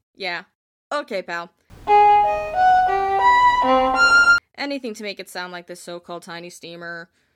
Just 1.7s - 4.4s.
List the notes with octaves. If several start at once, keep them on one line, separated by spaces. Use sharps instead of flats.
G#4
D#5
F#5
G4
B5
C4
F6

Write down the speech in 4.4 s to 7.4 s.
Anything to make it sound like this so-called tiny steamer